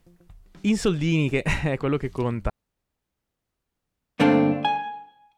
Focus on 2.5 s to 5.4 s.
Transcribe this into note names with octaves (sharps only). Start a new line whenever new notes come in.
G2 D3 A3 A#3 C4 D4
G#5